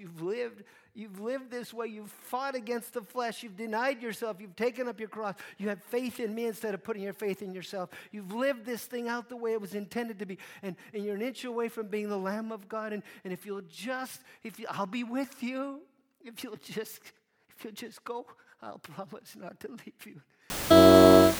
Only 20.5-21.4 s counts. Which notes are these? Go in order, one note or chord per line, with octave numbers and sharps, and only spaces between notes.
F#2 E4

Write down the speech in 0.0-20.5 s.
You've lived, you've lived this way. You've fought against the flesh. You've denied yourself. You've taken up your cross. You have faith in me instead of putting your faith in yourself. You've lived this thing out the way it was intended to be. And, and you're an inch away from being the Lamb of God. And, and if you'll just, if you, I'll be with you. If you'll just, if you'll just go I'll promise not to leave you.